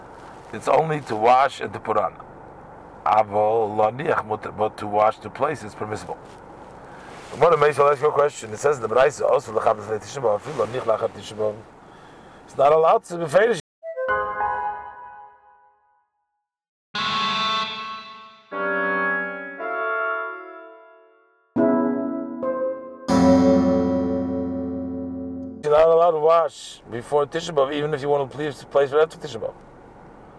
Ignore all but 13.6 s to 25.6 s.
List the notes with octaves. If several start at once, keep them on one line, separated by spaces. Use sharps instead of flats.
E5
C5
G#4 C6 F#6
G#5 B5
G#3 A3
G2 F#3 C4 C#4
E4 F#4 A4 C#5 F5
B3 C#4 E4 G#4
C5
F2 A2 F#3 G3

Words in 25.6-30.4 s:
You're not allowed to wash before Tisha even if you want to please the place right after tishabah.